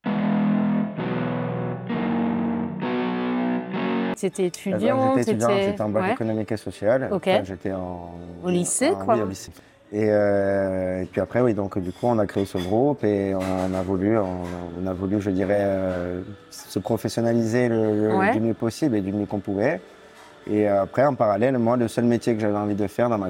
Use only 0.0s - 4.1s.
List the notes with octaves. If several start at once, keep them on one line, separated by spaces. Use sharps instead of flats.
E2 C#3 G#3 B3
E2 B2 F#3 B3
F#2 D#3 A#3
F#3 B3 F#4
F#3 A#3 C#4